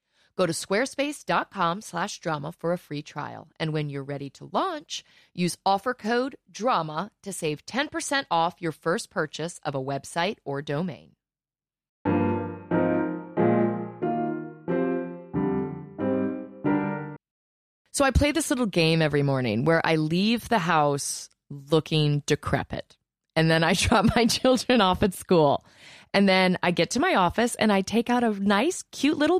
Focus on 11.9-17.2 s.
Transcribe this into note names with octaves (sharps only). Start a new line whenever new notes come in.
G2 F3 A#3
G#2 F3 C4 D#4 A#4
A#2 F3 G#3
D#3 A#3 F4
F3 C4 G4 C5
F2 D3 G3
G#2 G3 C4
D3 G3 D4 G4 A#4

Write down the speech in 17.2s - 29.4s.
So I play this little game every morning where I leave the house looking decrepit. And then I drop my children off at school. And then I get to my office and I take out a nice, cute little